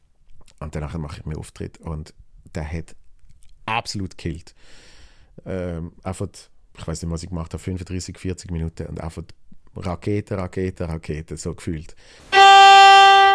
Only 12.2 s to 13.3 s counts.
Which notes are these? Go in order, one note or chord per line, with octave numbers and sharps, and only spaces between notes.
G4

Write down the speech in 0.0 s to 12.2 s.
Und danach mache ich mir Auftritt und der hat absolut gekillt. Ähm, einfach, ich weiß nicht, was ich gemacht habe, 35, 40 Minuten und einfach Rakete, Rakete, Rakete, so gefühlt.